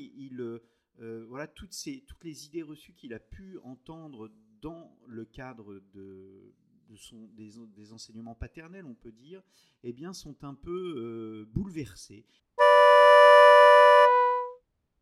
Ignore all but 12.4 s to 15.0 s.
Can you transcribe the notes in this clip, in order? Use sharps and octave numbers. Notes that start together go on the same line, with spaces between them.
B4 D5